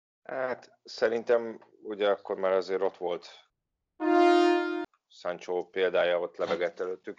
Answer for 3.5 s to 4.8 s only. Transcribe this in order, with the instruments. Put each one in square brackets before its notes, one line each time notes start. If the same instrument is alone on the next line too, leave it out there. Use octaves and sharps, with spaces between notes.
[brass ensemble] D#4 F4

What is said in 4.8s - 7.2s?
Sancho példája, ott lebegett előttük.